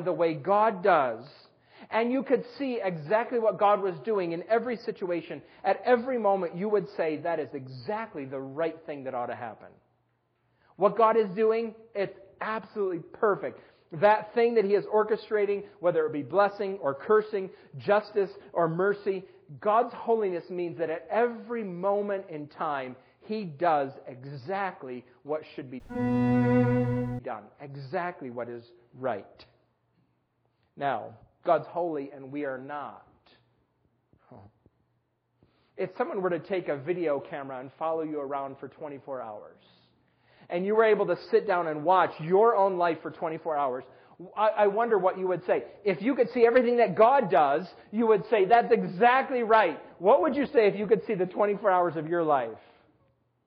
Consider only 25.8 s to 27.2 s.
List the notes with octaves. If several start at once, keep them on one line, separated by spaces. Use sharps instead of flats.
B2 B3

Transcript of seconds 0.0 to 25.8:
the way God does, and you could see exactly what God was doing in every situation, at every moment, you would say that is exactly the right thing that ought to happen. What God is doing, it's absolutely perfect. That thing that He is orchestrating, whether it be blessing or cursing, justice or mercy, God's holiness means that at every moment in time, He does exactly what should be